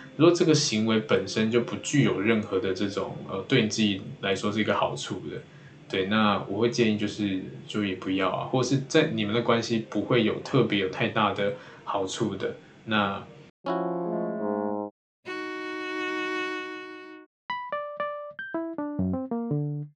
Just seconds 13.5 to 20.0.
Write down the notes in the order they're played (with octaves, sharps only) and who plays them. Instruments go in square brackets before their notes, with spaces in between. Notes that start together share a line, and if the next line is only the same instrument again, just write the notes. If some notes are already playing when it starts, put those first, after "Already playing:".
[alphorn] F3 [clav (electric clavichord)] C#4 E4 F#4
[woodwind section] G#3 A3
[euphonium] G#2
[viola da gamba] D#4 F#4
[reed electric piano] B5
D5
D5
G6
E4
D4
F#2
C4
A#3
D3